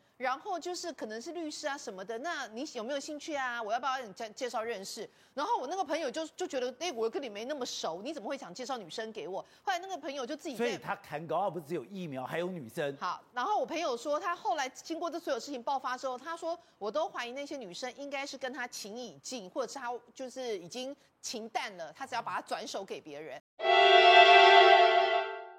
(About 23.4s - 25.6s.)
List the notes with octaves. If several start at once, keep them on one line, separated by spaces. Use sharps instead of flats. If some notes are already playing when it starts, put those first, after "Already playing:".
F#4 G4 A4 E5 F5 G5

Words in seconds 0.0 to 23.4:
然后就是可能是律师啊什么的，那你有没有兴趣啊？我要不要你介介绍认识？然后我那个朋友就就觉得，哎，我跟你没那么熟，你怎么会想介绍女生给我？后来那个朋友就自己，所以他砍高傲不只有疫苗，还有女生。好，然后我朋友说，他后来经过这所有事情爆发之后，他说，我都怀疑那些女生应该是跟他情已尽，或者是他就是已经情淡了，他只要把他转手给别人。